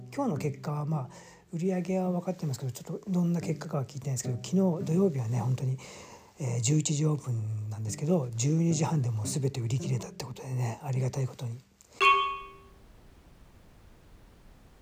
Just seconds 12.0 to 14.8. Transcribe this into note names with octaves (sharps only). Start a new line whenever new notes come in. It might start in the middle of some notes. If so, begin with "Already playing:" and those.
G4 C#6 C#7 D#7 G7